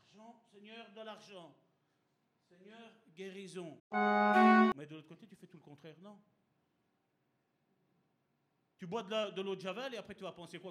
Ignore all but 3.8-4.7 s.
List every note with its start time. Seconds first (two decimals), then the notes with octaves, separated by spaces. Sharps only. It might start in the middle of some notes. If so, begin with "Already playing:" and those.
3.92 G#3 G4 F#5
4.34 A3 F#4